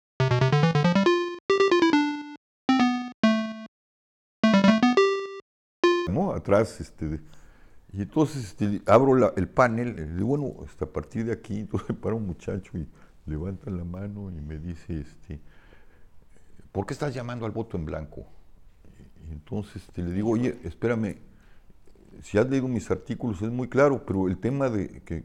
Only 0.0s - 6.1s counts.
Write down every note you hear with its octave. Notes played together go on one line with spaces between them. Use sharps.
C3
B2
C3
D3
E3
D3
F3
G3
F4
G4
G4
F4
E4
D4
C4
B3
A3
A3
G3
G3
A3
B3
G4
F4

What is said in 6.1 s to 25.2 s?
¿no? atrás. Este, y entonces este, abro el panel, y digo, bueno, hasta a partir de aquí, entonces para un muchacho y levanta la mano y me dice, este, ¿por qué estás llamando al voto en blanco? Y entonces este, le digo, oye, espérame, si has leído mis artículos es muy claro, pero el tema de que,